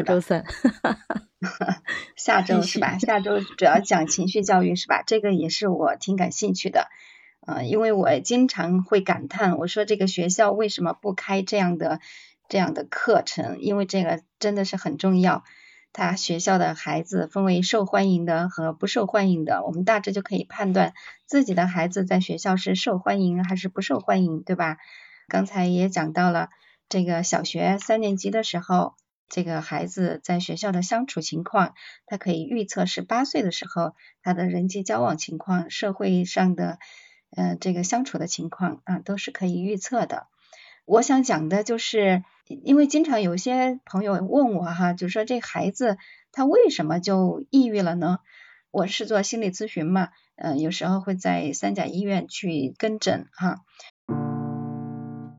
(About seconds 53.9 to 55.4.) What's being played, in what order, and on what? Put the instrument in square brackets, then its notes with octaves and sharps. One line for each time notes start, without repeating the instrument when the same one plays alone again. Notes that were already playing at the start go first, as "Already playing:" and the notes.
[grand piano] A#2 D3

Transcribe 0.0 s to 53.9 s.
下周三，下周是吧？下周主要讲情绪教育是吧？这个也是我挺感兴趣的。嗯，因为我经常会感叹，我说这个学校为什么不开这样的这样的课程？因为这个真的是很重要。他学校的孩子分为受欢迎的和不受欢迎的，我们大致就可以判断自己的孩子在学校是受欢迎还是不受欢迎，对吧？刚才也讲到了这个小学三年级的时候，这个孩子在学校的相处情况，他可以预测十八岁的时候他的人际交往情况、社会上的呃这个相处的情况啊，都是可以预测的。我想讲的就是，因为经常有些朋友问我哈，就说这孩子他为什么就抑郁了呢？我是做心理咨询嘛，嗯，有时候会在三甲医院去跟诊哈，